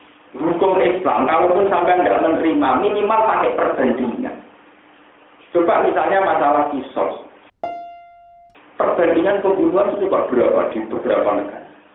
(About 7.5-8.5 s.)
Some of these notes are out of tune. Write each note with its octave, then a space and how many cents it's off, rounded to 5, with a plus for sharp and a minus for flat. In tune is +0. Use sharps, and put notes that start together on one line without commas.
F5 -15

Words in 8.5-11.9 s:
perbandingan pembunuhan itu juga berapa di beberapa negara.